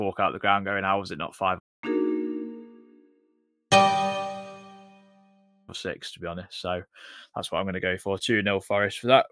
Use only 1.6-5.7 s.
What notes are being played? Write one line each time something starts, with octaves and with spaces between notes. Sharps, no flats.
A#3 D4 D#4 F#4 G#4 A#4
G3 D#5 G5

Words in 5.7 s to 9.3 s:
or six, to be honest? So that's what I'm going to go for 2 0 Forest. That